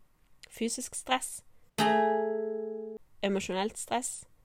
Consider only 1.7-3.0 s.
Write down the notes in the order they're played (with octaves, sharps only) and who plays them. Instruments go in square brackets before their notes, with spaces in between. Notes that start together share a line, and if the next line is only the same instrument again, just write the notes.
[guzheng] A3 G#4 A#5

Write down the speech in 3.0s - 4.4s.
emosjonelt stress,